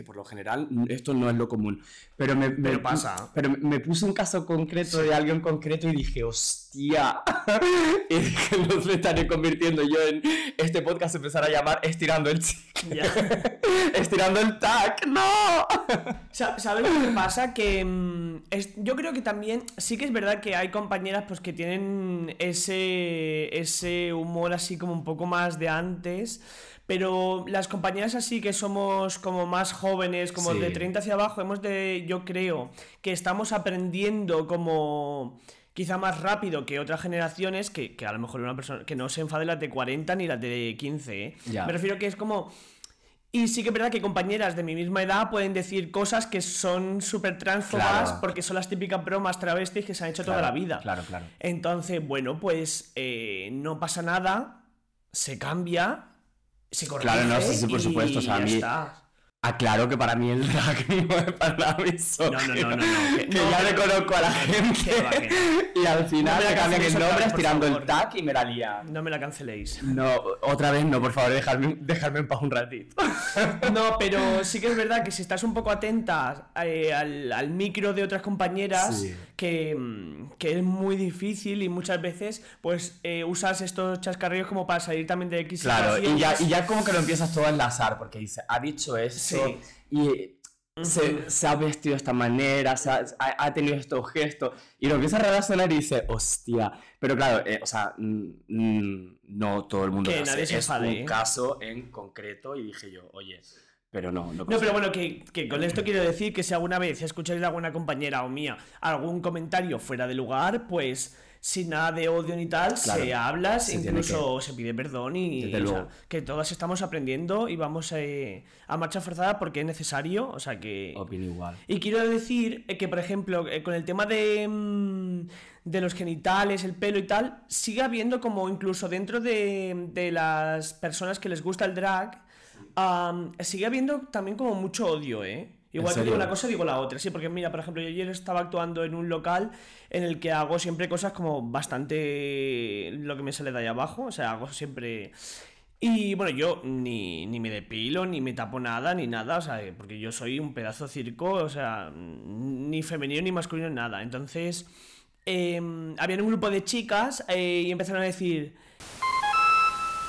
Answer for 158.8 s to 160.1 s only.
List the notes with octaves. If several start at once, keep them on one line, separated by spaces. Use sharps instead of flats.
C6
C6
G#5
E6